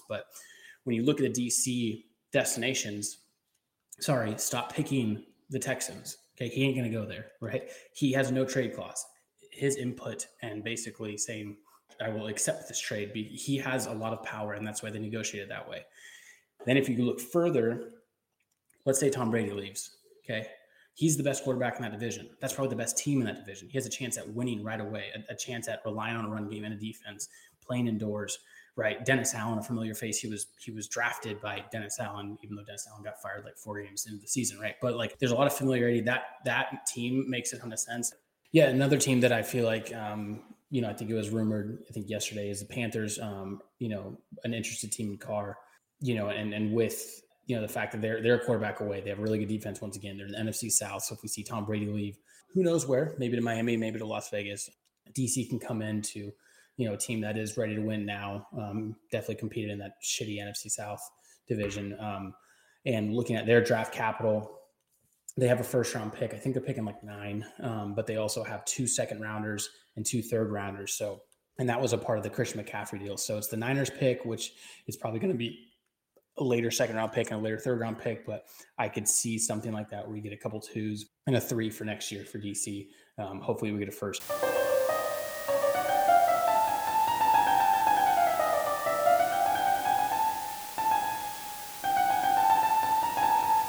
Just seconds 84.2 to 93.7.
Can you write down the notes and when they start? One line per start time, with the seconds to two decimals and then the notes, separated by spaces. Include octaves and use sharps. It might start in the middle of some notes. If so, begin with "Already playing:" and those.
84.29 D5
84.43 C5
84.56 C#5
84.69 D5
84.89 D#5
85.48 C#5
85.62 D5
85.75 F#5
85.89 G5
86.08 F5
86.28 E5
86.48 A5
86.67 G#5
86.87 A5
87.07 A#5
87.21 A5
87.34 G#5
87.47 G5
87.60 A5
87.73 A5
87.87 G#5
87.97 G5
88.06 F#5
88.17 F5
88.27 E5
88.39 D#5
88.53 D5
88.67 D5
88.86 E5
89.06 F5
89.19 F#5
89.32 G5
89.46 G#5
89.55 G5
89.66 F#5
89.75 G5
89.85 G#5
89.99 G#5
90.12 A5
90.78 A5
90.91 G#5
91.84 G5
91.97 F#5
92.10 G#5
92.23 G5
92.37 A5
92.50 A5
92.63 A5
92.83 A5
93.03 A#5
93.17 G#5
93.23 A5
93.43 A5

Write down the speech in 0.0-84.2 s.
But when you look at the DC destinations, sorry, stop picking the Texans. Okay, he ain't going to go there, right? He has no trade clause. His input and basically saying, I will accept this trade. He has a lot of power, and that's why they negotiated that way. Then, if you look further, let's say Tom Brady leaves. Okay, he's the best quarterback in that division. That's probably the best team in that division. He has a chance at winning right away, a, a chance at relying on a run game and a defense, playing indoors. Right, Dennis Allen, a familiar face. He was he was drafted by Dennis Allen, even though Dennis Allen got fired like four games into the season. Right, but like there's a lot of familiarity. That that team makes a ton of sense. Yeah, another team that I feel like um, you know, I think it was rumored, I think yesterday, is the Panthers, um, you know, an interested team in Carr, you know, and and with you know the fact that they're they're a quarterback away, they have a really good defense once again. They're in the NFC South, so if we see Tom Brady leave, who knows where? Maybe to Miami, maybe to Las Vegas. DC can come into you know a team that is ready to win now. Um, definitely competed in that shitty NFC South division. Um, and looking at their draft capital, they have a first round pick. I think they're picking like nine, um, but they also have two second rounders and two third rounders. So, and that was a part of the Christian McCaffrey deal. So it's the Niners pick, which is probably going to be a later second round pick and a later third round pick. But I could see something like that where you get a couple twos and a three for next year for DC. Um, hopefully we get a first.